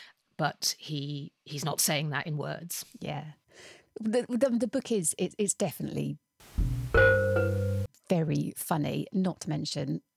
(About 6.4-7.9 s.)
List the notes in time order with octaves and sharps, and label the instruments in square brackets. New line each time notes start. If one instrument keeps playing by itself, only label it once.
[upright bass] B1 C#3
[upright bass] G2 [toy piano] A#4 C5
[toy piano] B4